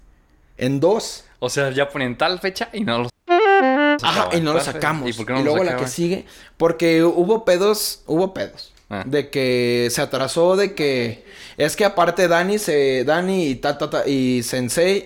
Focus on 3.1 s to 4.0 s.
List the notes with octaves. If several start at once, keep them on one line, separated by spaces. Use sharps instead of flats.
F4
A4
G4
C4
D4